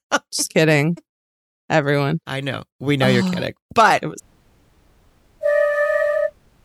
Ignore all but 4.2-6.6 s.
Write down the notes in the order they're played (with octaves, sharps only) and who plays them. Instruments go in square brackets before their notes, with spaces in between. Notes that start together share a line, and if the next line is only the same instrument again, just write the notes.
[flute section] D5 D#5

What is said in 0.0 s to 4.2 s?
Just kidding, everyone. I know. We know you're kidding. But